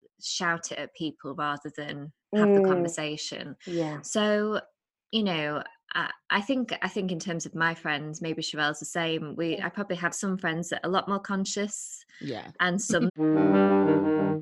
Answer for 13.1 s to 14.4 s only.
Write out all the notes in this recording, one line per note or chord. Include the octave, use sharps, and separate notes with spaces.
D#3
G2
G3
G2
D#3
D#3
G2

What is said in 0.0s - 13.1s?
shout it at people rather than have mm. the conversation. Yeah. So, you know, I, I, think I think in terms of my friends, maybe Sherelle's the same. We I probably have some friends that are a lot more conscious, yeah, and some